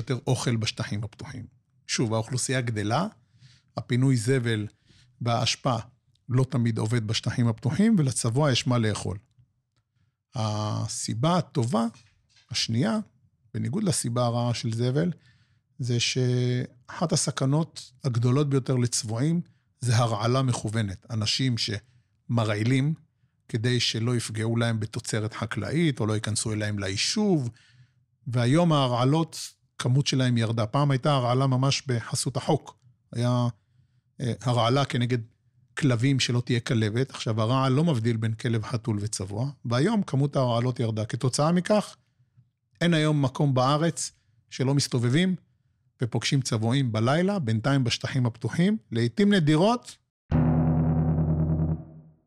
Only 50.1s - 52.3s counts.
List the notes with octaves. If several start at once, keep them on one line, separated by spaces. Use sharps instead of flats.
E1 D#3 B3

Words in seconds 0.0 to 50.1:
יותר אוכל בשטחים הפתוחים. שוב, האוכלוסייה גדלה, הפינוי זבל והאשפה לא תמיד עובד בשטחים הפתוחים, ולצבוע יש מה לאכול. הסיבה הטובה, השנייה, בניגוד לסיבה הרעה של זבל, זה שאחת הסכנות הגדולות ביותר לצבועים זה הרעלה מכוונת. אנשים שמרעילים כדי שלא יפגעו להם בתוצרת חקלאית, או לא ייכנסו אליהם ליישוב, והיום ההרעלות, כמות שלהם ירדה. פעם הייתה הרעלה ממש בחסות החוק. היה אה, הרעלה כנגד כלבים שלא תהיה כלבת. עכשיו, הרעל לא מבדיל בין כלב חתול וצבוע, והיום כמות ההרעלות ירדה. כתוצאה מכך, אין היום מקום בארץ שלא מסתובבים ופוגשים צבועים בלילה, בינתיים בשטחים הפתוחים, לעתים נדירות,